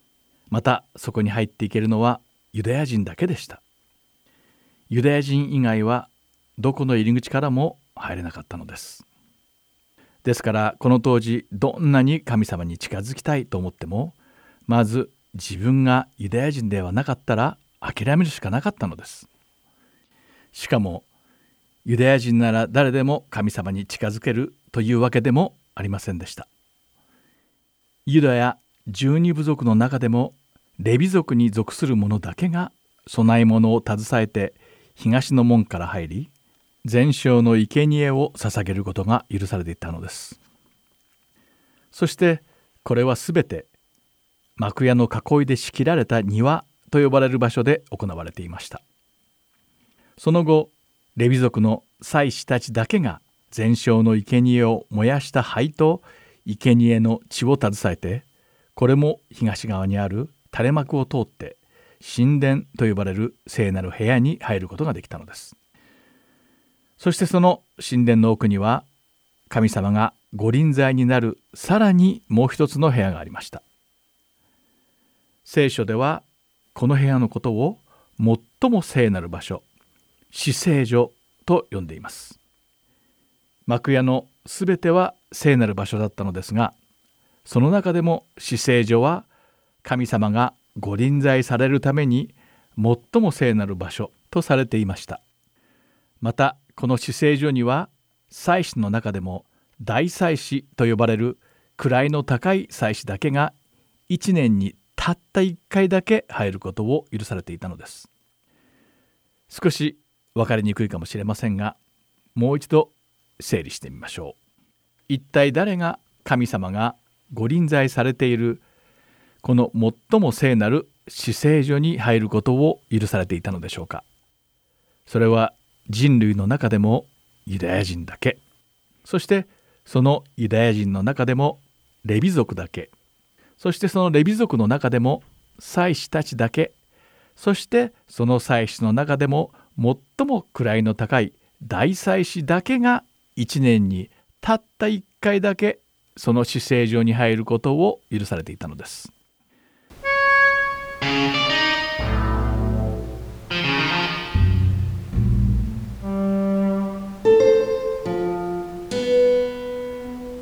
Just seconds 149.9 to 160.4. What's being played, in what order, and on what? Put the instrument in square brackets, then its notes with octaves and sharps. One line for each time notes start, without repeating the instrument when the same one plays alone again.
[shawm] C#5
[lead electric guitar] C#3
D5
D#4
[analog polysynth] B1 A2
[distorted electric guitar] F3
C#3
D#3
F3
[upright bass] B1 F#2
F3
A#1 G2
A3
[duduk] G3
[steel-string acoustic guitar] A4
C5
F3
B3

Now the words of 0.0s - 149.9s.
またそこに入っていけるのはユダヤ人だけでした。ユダヤ人以外はどこの入り口からも入れなかったのです。ですからこの当時どんなに神様に近づきたいと思ってもまず自分がユダヤ人ではなかったら諦めるしかなかったのです。しかもユダヤ人なら誰でも神様に近づけるというわけでもありませんでした。ユダヤ十二部族の中でもレビ族に属する者だけが供え物を携えて東の門から入り全焼の生贄を捧げることが許されていたのです。そしてこれはすべて幕屋の囲いで仕切られた庭と呼ばれる場所で行われていました。その後レビ族の祭司たちだけが全焼の生贄を燃やした灰と生贄の血を携えてこれも東側にある垂れ幕を通って神殿と呼ばれる聖なる部屋に入ることができたのです。そしてその神殿の奥には神様が御臨在になるさらにもう一つの部屋がありました。聖書ではこの部屋のことを最も聖なる場所死聖所と呼んでいます。幕屋のすべては聖なる場所だったのですがその中でも死聖所は神様がご臨在されるために最も聖なる場所とされていました。またこの死聖所には祭司の中でも大祭司と呼ばれる位の高い祭司だけが 1年にたった1回だけ入ることを許されていたのです。少し分かりにくいかもしれませんがもう一度整理してみましょう。一体誰が神様がご臨在されているこの最も聖なる死聖所に入ることを許されていたのでしょうか。それは人類の中でもユダヤ人だけ。そしてそのユダヤ人の中でもレビ族だけ。そしてそのレビ族の中でも祭司たちだけ。そしてその祭司の中でも最も位の高い大祭司だけが 1年に たった1回だけ その死聖所に入ることを許されていたのです。